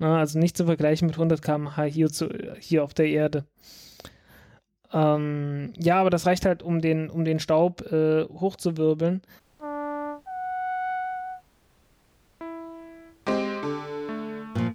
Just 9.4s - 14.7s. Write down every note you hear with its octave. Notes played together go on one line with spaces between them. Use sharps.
D4
F#5
E4
G#3 C4 G4
D3
A3
A#2 F3